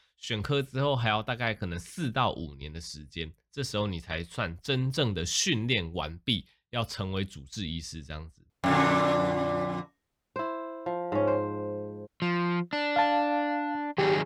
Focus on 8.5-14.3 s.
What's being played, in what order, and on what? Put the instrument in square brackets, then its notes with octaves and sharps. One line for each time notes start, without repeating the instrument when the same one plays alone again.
[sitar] F2 A#2 D3
[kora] E4 C5
F3
G#2 C#4
C5
[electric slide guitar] F3
D4
[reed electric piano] F5 A5
[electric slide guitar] D#3 F#3 G#4 [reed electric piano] G4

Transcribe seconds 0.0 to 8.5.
选科之后还要大概可能四到五年的时间，这时候你才算真正的训练完毕，要成为主治医师这样子。